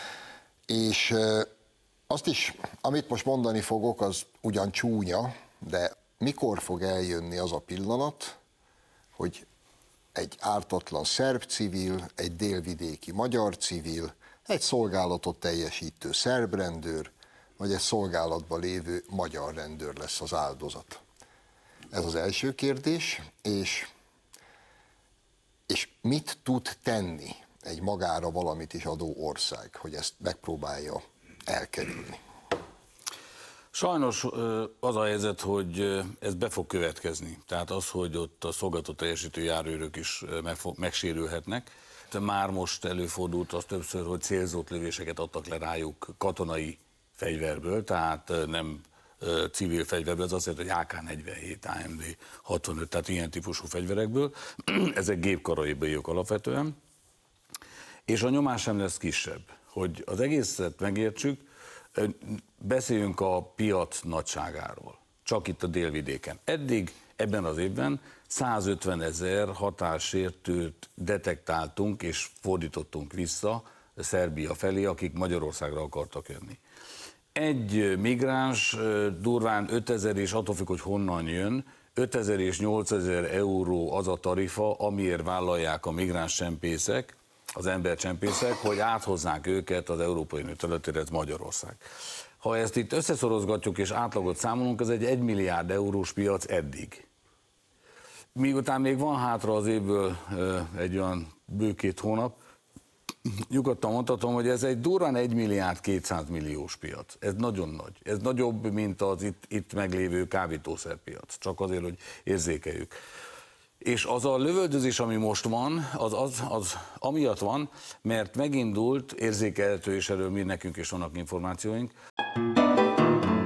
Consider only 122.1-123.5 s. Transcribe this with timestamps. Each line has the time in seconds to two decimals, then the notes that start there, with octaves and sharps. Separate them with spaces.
122.19 G#5
122.36 A#2
122.56 B3 D4 D#4 B4 D5 E5
122.77 A3 G4 B4
122.97 D2 A#2 D#3 E3
123.23 F#2 A2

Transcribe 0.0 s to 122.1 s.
És eh, azt is, amit most mondani fogok, az ugyan csúnya, de mikor fog eljönni az a pillanat, hogy egy ártatlan szerb civil, egy délvidéki magyar civil, egy szolgálatot teljesítő szerb rendőr, vagy egy szolgálatban lévő magyar rendőr lesz az áldozat. Ez az első kérdés, és, és mit tud tenni egy magára valamit is adó ország, hogy ezt megpróbálja elkerülni? Sajnos az a helyzet, hogy ez be fog következni. Tehát az, hogy ott a szolgáltató teljesítő járőrök is megsérülhetnek. Már most előfordult az többször, hogy célzott lövéseket adtak le rájuk katonai fegyverből, tehát nem civil fegyverből, az jelenti, hogy AK-47, AMD 65, tehát ilyen típusú fegyverekből. Ezek gépkaraibiak alapvetően. És a nyomás sem lesz kisebb. Hogy az egészet megértsük, Beszéljünk a piac nagyságáról, csak itt a délvidéken. Eddig ebben az évben 150 ezer határsértőt detektáltunk és fordítottunk vissza Szerbia felé, akik Magyarországra akartak jönni. Egy migráns durván 5000 és attól függ, hogy honnan jön, 5000 és 8000 euró az a tarifa, amiért vállalják a migráns csempészek, az embercsempészek, hogy áthoznák őket az Európai Unió területére, ez Magyarország. Ha ezt itt összeszorozgatjuk és átlagot számolunk, ez egy 1 milliárd eurós piac eddig. Miután még van hátra az évből egy olyan bő két hónap, nyugodtan mondhatom, hogy ez egy durván 1 milliárd 200 milliós piac. Ez nagyon nagy. Ez nagyobb, mint az itt, itt meglévő kábítószerpiac. Csak azért, hogy érzékeljük. És az a lövöldözés, ami most van, az, az, az amiatt van, mert megindult, érzékelhető, és erről mi nekünk is vannak információink,